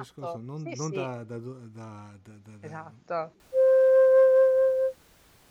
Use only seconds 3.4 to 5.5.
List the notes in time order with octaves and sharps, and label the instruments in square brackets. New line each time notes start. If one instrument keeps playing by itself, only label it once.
[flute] C5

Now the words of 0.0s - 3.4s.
sempre al discorso, non, sì, non sì. Da, da, da, da, esatto.